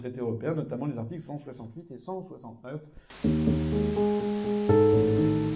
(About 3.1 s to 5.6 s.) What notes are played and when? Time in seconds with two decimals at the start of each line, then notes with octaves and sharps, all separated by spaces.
3.24 D#2
3.47 D#2
3.72 G#3
3.96 G#3
4.20 G#3
4.44 G#3
4.69 G#2 A4
4.93 A1
5.17 D#3